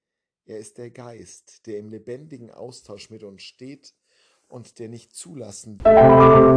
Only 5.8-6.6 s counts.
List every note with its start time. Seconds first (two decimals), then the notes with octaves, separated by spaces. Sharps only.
5.85 A3 E5
5.97 G5
6.01 C3
6.09 B5
6.17 A3 D6
6.33 C3 D6